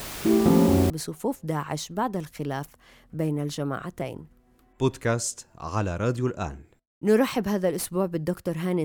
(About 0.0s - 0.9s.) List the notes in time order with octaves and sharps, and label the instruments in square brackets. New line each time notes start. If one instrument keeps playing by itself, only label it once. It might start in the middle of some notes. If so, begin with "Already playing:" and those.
[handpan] A3 E4 G4
[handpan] D#3 C4 C#4 [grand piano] F3 A#3
[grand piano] F#2